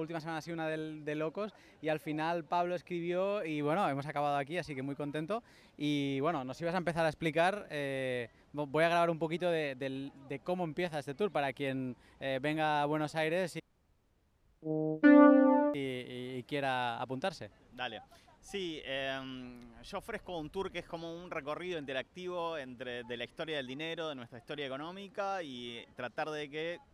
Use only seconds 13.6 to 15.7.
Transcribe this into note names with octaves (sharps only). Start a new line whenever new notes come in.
D#3
C4 D4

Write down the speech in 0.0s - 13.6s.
última semana ha sido una del- de, locos y al final Pablo escribió y bueno, hemos acabado aquí, así que muy contento. Y bueno, nos ibas a empezar a explicar, eh, vo- voy a grabar un poquito de, del- de cómo empieza este tour para quien eh, venga a Buenos Aires y,